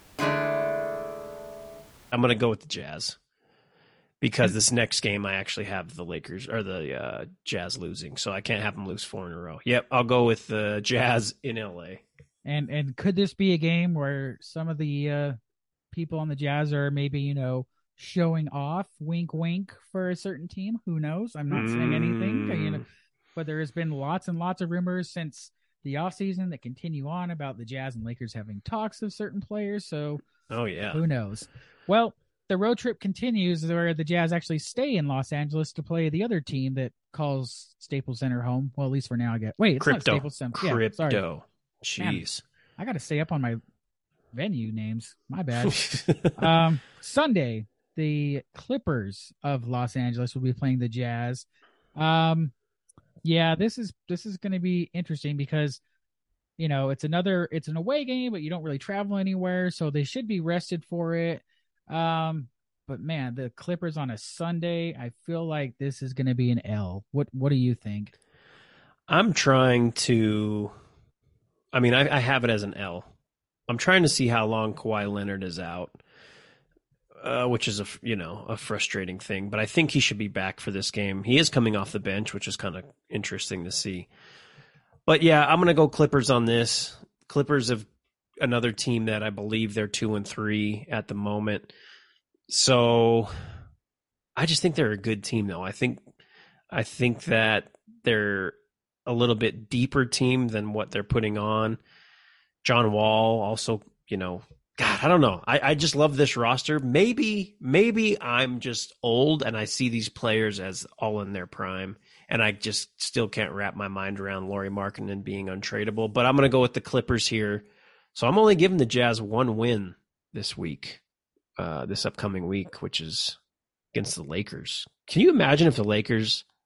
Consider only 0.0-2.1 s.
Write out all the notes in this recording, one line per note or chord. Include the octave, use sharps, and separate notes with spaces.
D3 E3 G#3 A3 D4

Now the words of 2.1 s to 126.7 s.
I'm going to go with the Jazz because this next game I actually have the Lakers or the uh, Jazz losing, so I can't have them lose four in a row. Yep, I'll go with the Jazz in LA. And and could this be a game where some of the uh, people on the Jazz are maybe you know showing off, wink, wink, for a certain team? Who knows? I'm not mm. saying anything, you know, mm. but there has been lots and lots of rumors since the offseason that continue on about the Jazz and Lakers having talks of certain players. So, oh yeah, who knows? Well, the road trip continues where the Jazz actually stay in Los Angeles to play the other team that calls Staples Center home. Well, at least for now, I get. Wait, it's Crypto. not Staples Center. Crypto. Yeah, sorry. Jeez. Man, I got to stay up on my venue names. My bad. um, Sunday, the Clippers of Los Angeles will be playing the Jazz. Um, yeah, this is this is going to be interesting because you know it's another it's an away game, but you don't really travel anywhere, so they should be rested for it. Um, but man, the Clippers on a Sunday, I feel like this is going to be an L. What What do you think? I'm trying to. I mean, I, I have it as an L. I'm trying to see how long Kawhi Leonard is out uh, which is a you know a frustrating thing. But I think he should be back for this game. He is coming off the bench, which is kind of interesting to see. But yeah, I'm gonna go Clippers on this. Clippers have another team that I believe they're two and three at the moment. So I just think they're a good team, though. I think I think that they're a little bit deeper team than what they're putting on. John Wall also, you know, God, I don't know. I, I just love this roster. Maybe, maybe I'm just old and I see these players as all in their prime, and I just still can't wrap my mind around Lauri Markkanen being untradeable. But I'm going to go with the Clippers here. So I'm only giving the Jazz one win this week, uh, this upcoming week, which is against the Lakers. Can you imagine if the Lakers